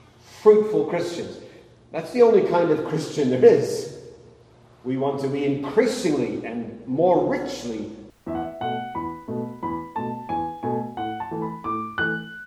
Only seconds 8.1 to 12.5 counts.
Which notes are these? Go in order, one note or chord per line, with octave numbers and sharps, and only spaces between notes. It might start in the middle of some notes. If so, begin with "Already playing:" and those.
E2 E5
F#5
E5
B2 A3 F#5
E2 B5
B2 A3
E2 B5
B2 A3 A5
E2 G#5
B2 A3 G#5
A2 F#5
A5
E3 A3
B5
A2 D6
E3 A3 F#6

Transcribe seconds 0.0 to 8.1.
fruitful Christians. That's the only kind of Christian there is. We want to be increasingly and more richly